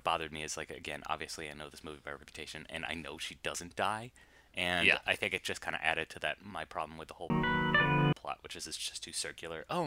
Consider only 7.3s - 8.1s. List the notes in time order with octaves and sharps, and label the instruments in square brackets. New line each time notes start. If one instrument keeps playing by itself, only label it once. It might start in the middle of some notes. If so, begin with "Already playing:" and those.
Already playing: [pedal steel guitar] D#3 F#3 A#3
B4
D5
D3 F3 B3 B4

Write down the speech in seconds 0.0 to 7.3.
bothered me is like again, obviously I know this movie by reputation, and I know she doesn't die, and Yeah. I think it just kind of added to that my problem with the whole